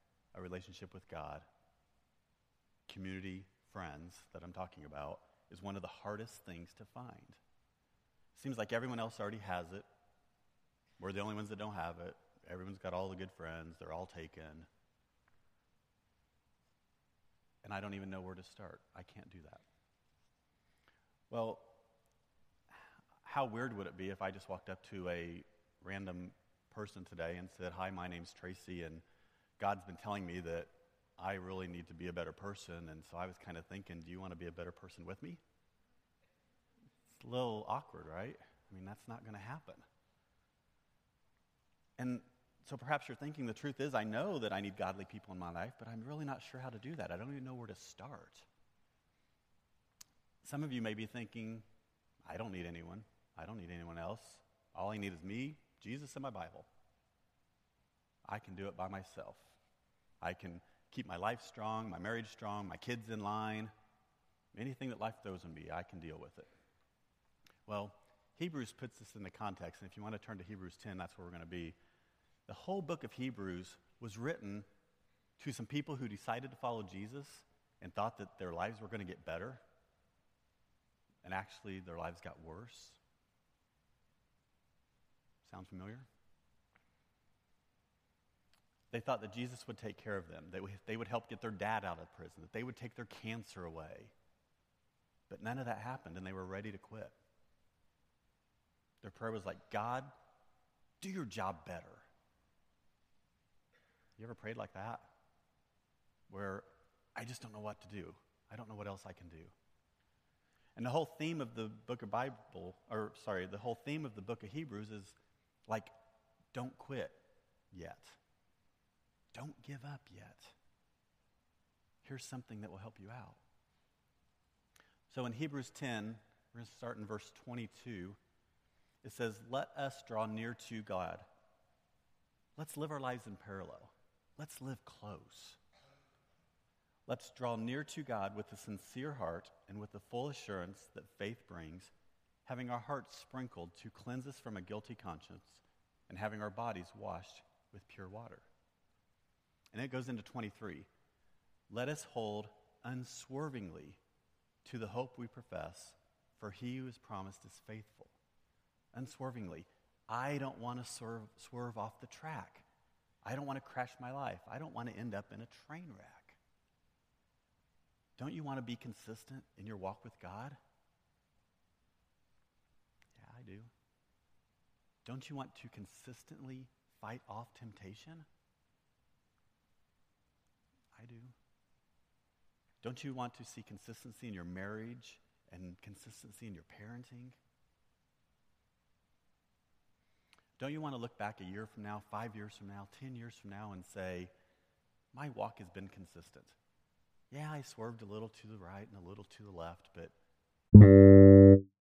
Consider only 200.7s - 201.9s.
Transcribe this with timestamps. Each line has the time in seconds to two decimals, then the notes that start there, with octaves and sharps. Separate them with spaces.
200.74 G#2
200.81 G2